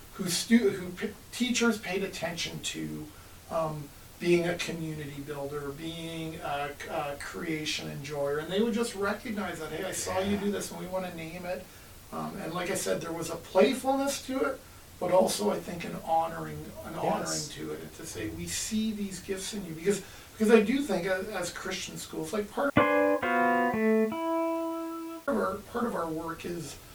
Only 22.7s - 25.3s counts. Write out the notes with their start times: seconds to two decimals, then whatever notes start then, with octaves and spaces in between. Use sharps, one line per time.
22.77 D4 B4 C5 G#5 C6
23.23 B3 F4 F#4 C5
23.74 A3
24.12 E4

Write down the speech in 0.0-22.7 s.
who stu, who p- teachers paid attention to, um, being a community builder, being a creation enjoyer, and they would just recognize that, hey, I saw you do this and we wanna name it. Um, and like I said, there was a playfulness to it, but also I think an honoring, an honoring to it, and to say we see these gifts in you because because I do think as, as Christian schools, like part